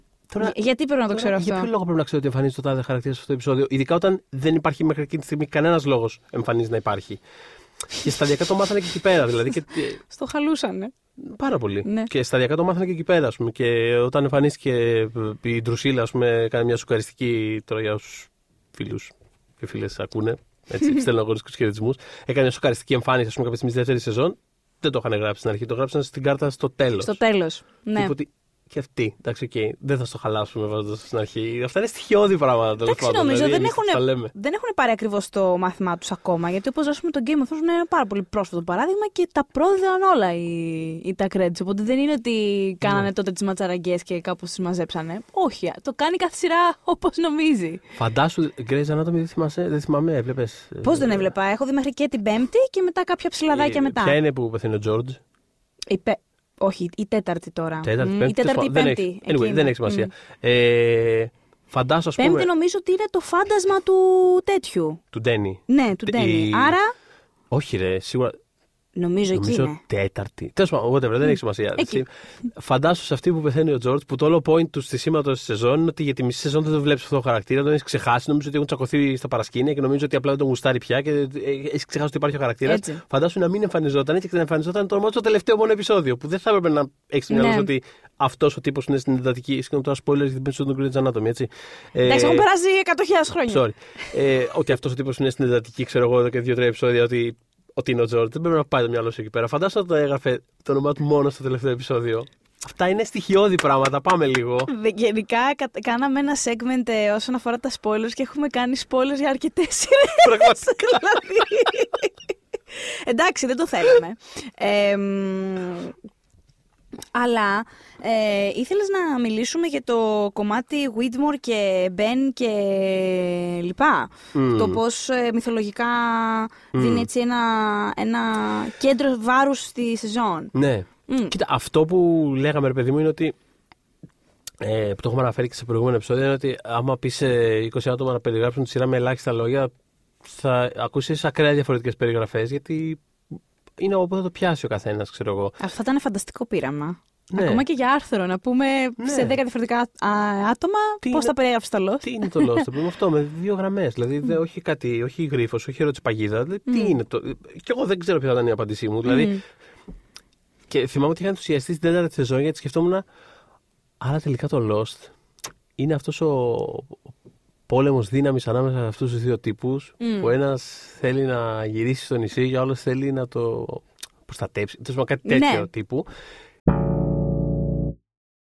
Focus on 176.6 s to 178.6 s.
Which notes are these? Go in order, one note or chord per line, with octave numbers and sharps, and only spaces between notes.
A#1 D3 F#3